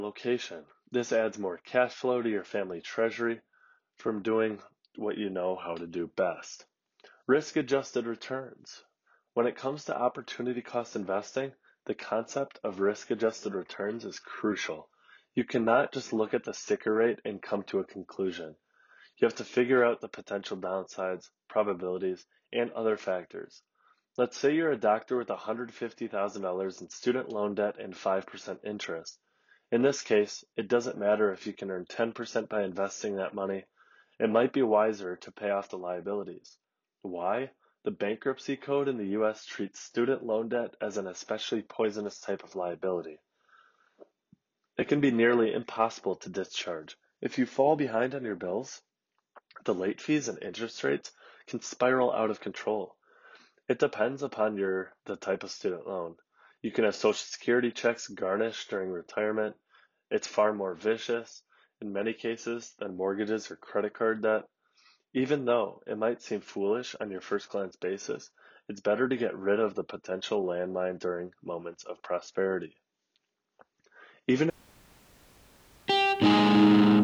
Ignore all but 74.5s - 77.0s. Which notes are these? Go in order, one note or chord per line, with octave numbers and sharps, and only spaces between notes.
G4
A#2 G#3 D#4 G#5
D#4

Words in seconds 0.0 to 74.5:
location. This adds more cash flow to your family treasury from doing what you know how to do best. Risk adjusted returns. When it comes to opportunity cost investing, the concept of risk adjusted returns is crucial. You cannot just look at the sticker rate and come to a conclusion. You have to figure out the potential downsides, probabilities, and other factors. Let's say you're a doctor with $150,000 in student loan debt and 5% interest. In this case, it doesn't matter if you can earn 10% by investing that money. It might be wiser to pay off the liabilities. Why? The bankruptcy code in the US treats student loan debt as an especially poisonous type of liability. It can be nearly impossible to discharge. If you fall behind on your bills, the late fees and interest rates can spiral out of control. It depends upon your the type of student loan. You can have social security checks garnished during retirement. It's far more vicious in many cases than mortgages or credit card debt. Even though it might seem foolish on your first glance basis, it's better to get rid of the potential landmine during moments of prosperity. Even